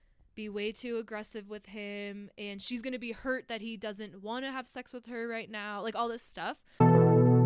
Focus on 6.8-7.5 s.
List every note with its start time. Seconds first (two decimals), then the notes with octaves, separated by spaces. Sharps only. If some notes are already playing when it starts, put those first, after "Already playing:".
Already playing: B2 E3 A4
6.95 B2
7.16 B2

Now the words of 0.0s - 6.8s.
be way too aggressive with him and she's gonna be hurt that he doesn't want to have sex with her right now like all this stuff.